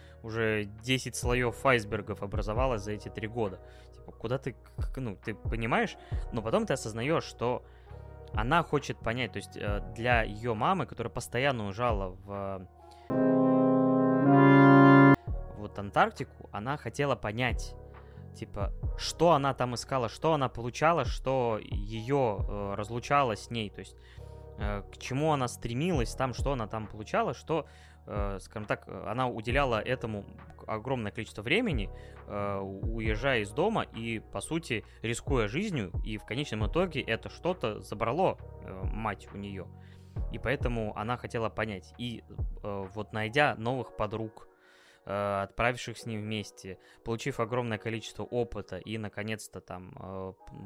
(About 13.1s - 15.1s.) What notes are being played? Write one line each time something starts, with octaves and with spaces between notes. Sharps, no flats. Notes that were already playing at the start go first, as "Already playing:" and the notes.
Already playing: C3 E3 G#3 C4
C#3 G3 C#4 F4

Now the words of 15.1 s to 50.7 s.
вот Антарктику, она хотела понять, типа, что она там искала, что она получала, что ее э, разлучало с ней, то есть э, к чему она стремилась там, что она там получала, что скажем так, она уделяла этому огромное количество времени, э, уезжая из дома и, по сути, рискуя жизнью, и в конечном итоге это что-то забрало э, мать у нее. И поэтому она хотела понять. И вот найдя новых подруг, отправивших с ним вместе, получив огромное количество опыта и, наконец-то, там,